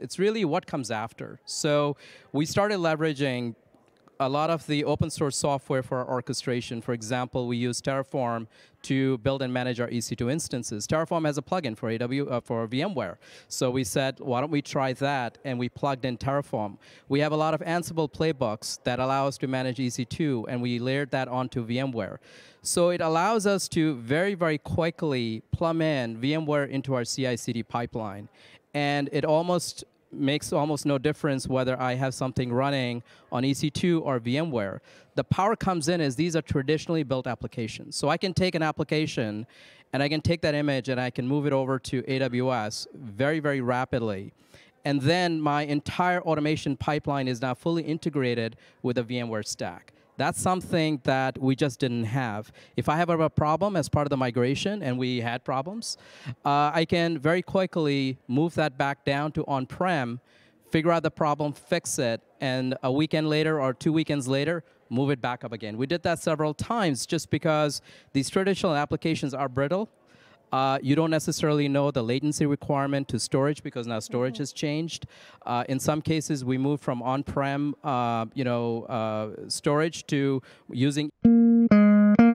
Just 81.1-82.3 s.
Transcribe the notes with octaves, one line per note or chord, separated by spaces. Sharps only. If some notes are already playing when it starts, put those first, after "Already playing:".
A#3
G#3
A#3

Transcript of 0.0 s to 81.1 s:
It's really what comes after. So we started leveraging a lot of the open source software for our orchestration. For example, we use Terraform to build and manage our EC2 instances. Terraform has a plugin for AW uh, for VMware. So we said, why don't we try that? And we plugged in Terraform. We have a lot of Ansible playbooks that allow us to manage EC2, and we layered that onto VMware. So it allows us to very, very quickly plumb in VMware into our CI/CD pipeline, and it almost makes almost no difference whether I have something running on EC2 or VMware. The power comes in as these are traditionally built applications. So I can take an application and I can take that image and I can move it over to AWS very, very rapidly. And then my entire automation pipeline is now fully integrated with the VMware stack. That's something that we just didn't have. If I have a problem as part of the migration, and we had problems, uh, I can very quickly move that back down to on-prem, figure out the problem, fix it, and a weekend later or two weekends later, move it back up again. We did that several times just because these traditional applications are brittle uh, you don't necessarily know the latency requirement to storage because now storage mm -hmm. has changed. Uh, in some cases, we moved from on-prem, uh, you know, uh, storage to using